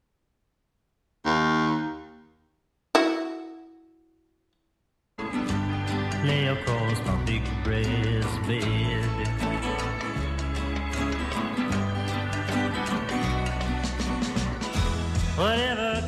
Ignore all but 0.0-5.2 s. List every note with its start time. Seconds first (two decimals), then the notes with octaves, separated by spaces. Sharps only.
1.25 D#2
2.95 E4 F#4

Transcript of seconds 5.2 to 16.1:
lay across my big brass bed. Whatever